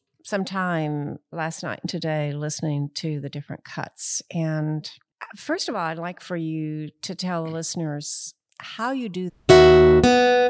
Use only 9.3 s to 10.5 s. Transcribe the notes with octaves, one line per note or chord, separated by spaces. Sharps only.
D#2 F#4 E5
B3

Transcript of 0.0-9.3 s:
some time last night and today listening to the different cuts. And uh, first of all, I'd like for you to tell the listeners how you do